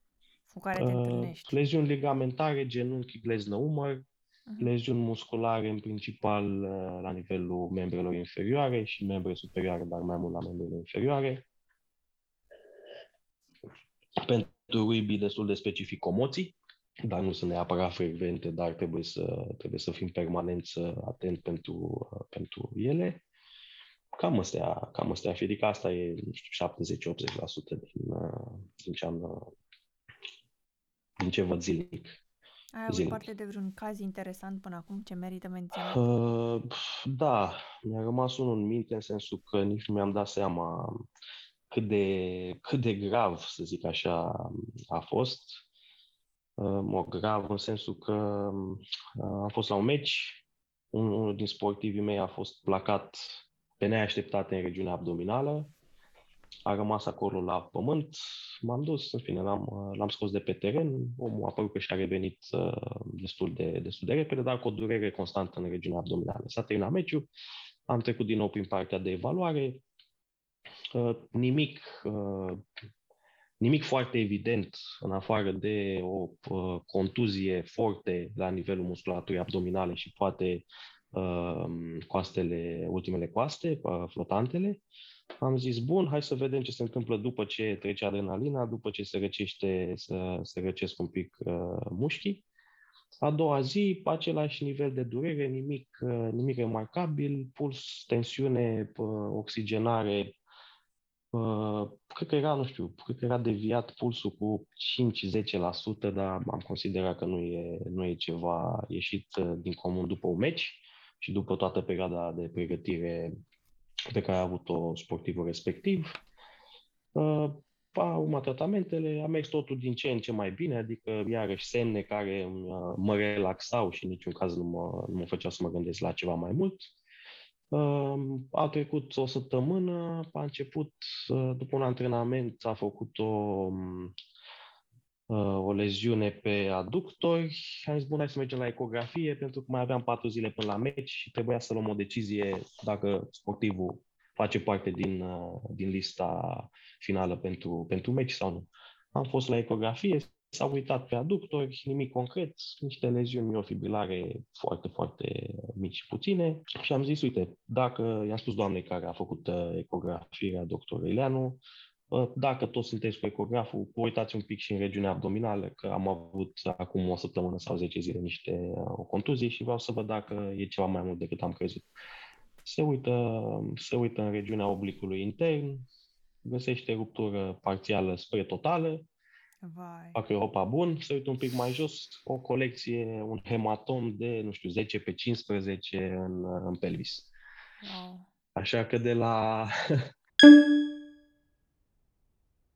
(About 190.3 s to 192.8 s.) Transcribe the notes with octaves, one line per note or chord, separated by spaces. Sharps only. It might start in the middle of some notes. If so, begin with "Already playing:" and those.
D4 G#6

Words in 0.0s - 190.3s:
cu care te întâlnești? Leziuni ligamentare, genunchi, gleznă, umăr, uh-huh. leziuni musculare în principal la nivelul membrelor inferioare și membre superioare, dar mai mult la membrele inferioare. Pentru ruibii destul de specific comoții, dar nu sunt neapărat frecvente, dar trebuie să, trebuie să fim permanent atent pentru, pentru ele. Cam astea, cam astea și adică asta e, nu știu, 70-80% din, din ce am, din ce văd zilnic. Ai avut zilnic. parte de vreun caz interesant până acum ce merită menționat? Uh, da, mi-a rămas unul în minte în sensul că nici nu mi-am dat seama cât de, cât de grav, să zic așa, a fost. Uh, mă grav în sensul că uh, am fost la un meci, unul din sportivii mei a fost placat pe neașteptate în regiunea abdominală, a rămas acolo la pământ, m-am dus, în fine, l-am, l-am scos de pe teren, omul a părut că și-a revenit uh, destul, de, destul de repede, dar cu o durere constantă în regiunea abdominală. S-a terminat meciul, am trecut din nou prin partea de evaluare, uh, nimic, uh, nimic foarte evident în afară de o uh, contuzie forte la nivelul musculaturii abdominale și poate uh, coastele, ultimele coaste, uh, flotantele. Am zis, bun, hai să vedem ce se întâmplă după ce trece adrenalina, după ce se răcește, să se răcesc un pic uh, mușchii. A doua zi, același nivel de durere, nimic, uh, nimic remarcabil, puls, tensiune, uh, oxigenare, uh, cred că era, nu știu, cred că era deviat pulsul cu 5-10%, dar am considerat că nu e, nu e ceva ieșit uh, din comun după un meci și după toată perioada de pregătire pe care a avut-o sportivul respectiv. Uh, a urmat tratamentele, a mers totul din ce în ce mai bine, adică iarăși semne care uh, mă relaxau și în niciun caz nu mă, nu mă făceau să mă gândesc la ceva mai mult. Uh, a trecut o săptămână, a început, după un antrenament, a făcut o, um, o leziune pe aductori. Am zis, bun, hai să mergem la ecografie, pentru că mai aveam patru zile până la meci și trebuia să luăm o decizie dacă sportivul face parte din, din lista finală pentru, pentru meci sau nu. Am fost la ecografie, s-a uitat pe aductori, nimic concret, niște leziuni miofibrilare foarte, foarte mici și puține și am zis, uite, dacă i-am spus doamnei care a făcut ecografia, doctor Ileanu, dacă toți sunteți cu ecograful, uitați un pic și în regiunea abdominală, că am avut acum o săptămână sau 10 zile niște o contuzie și vreau să văd dacă e ceva mai mult decât am crezut. Se uită, se uită în regiunea oblicului intern, găsește ruptură parțială spre totală, Vai. fac Europa bun, se uită un pic mai jos, o colecție, un hematom de, nu știu, 10 pe 15 în, în pelvis. Wow. Așa că de la